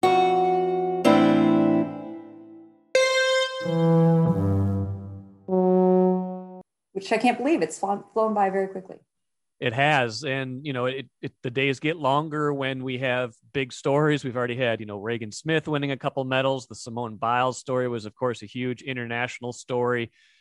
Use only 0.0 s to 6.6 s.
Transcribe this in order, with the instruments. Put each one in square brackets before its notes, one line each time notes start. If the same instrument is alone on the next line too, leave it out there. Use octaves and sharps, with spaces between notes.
[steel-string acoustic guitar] F2 F#4
A2 E3 C4 D4 E4
[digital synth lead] C5
[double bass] E3
G2
[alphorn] F#3